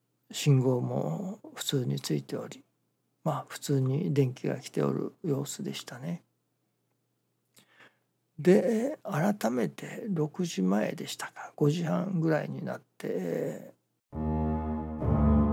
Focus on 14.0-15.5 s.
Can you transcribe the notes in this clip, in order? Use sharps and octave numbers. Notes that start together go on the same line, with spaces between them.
D#2
D2 G2